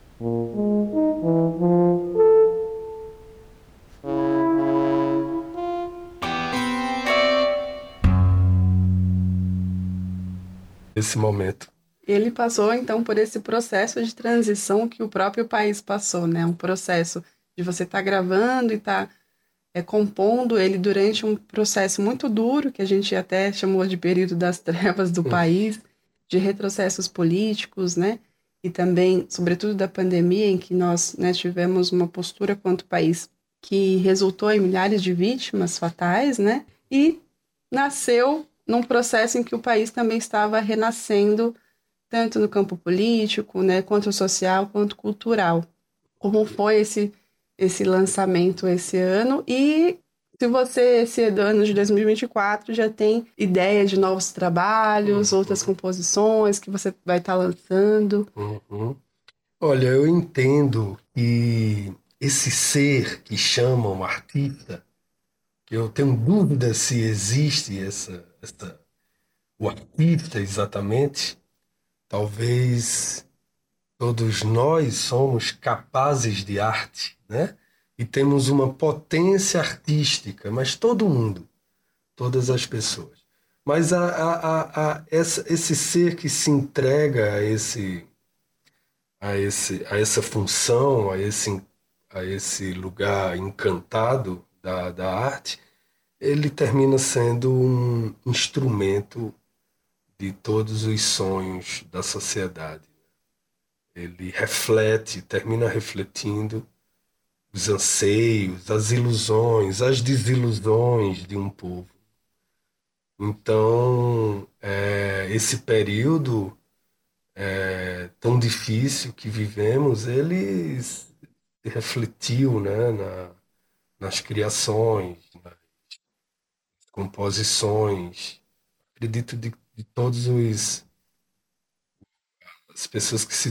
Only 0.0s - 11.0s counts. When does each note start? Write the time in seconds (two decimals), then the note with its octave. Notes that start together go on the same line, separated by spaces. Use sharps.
0.21 A#2
0.54 G#3
0.94 D#4
1.23 E3
1.59 F3
2.16 A4
4.04 C#3 E4
4.54 C#3
5.55 F4
6.22 E2 B3 G4 D6
6.53 B3 C4 G5
7.06 F#4 C#5 D5 E5
8.04 F#2 F#3